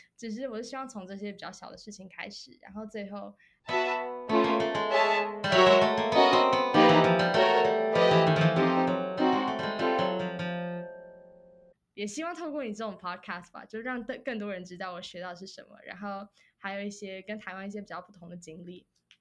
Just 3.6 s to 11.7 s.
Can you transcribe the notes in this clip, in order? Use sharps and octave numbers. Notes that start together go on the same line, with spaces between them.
B3 F#4 B4 E5 A5
A3 B3 C#4 F4
A#3
A3
G#3
G#4 C#5 E5 A5
G3
F#3 F#4 A#4 C#5 E5
G#3
A3
A#3
B3 C#4 F#4 A#4 D#5
C4
B3
F3 A#3 D#4 G4 B4
E3
F3
G3
A3 F#4 A#4 C#5
G3
F3 G4 B4 D#5 G5
E3
D#3
E3 F3
F3 C4 D#4 G4
F#3
G3 C4 D#4 F#4
G#3
A3
G3 G#3
G3 C4 F4 A4
F#3
F3
F3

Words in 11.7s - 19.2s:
也希望透过你这种 podcast 吧，就让更更多人知道我学到是什么，然后还有一些跟台湾一些比较不同的经历。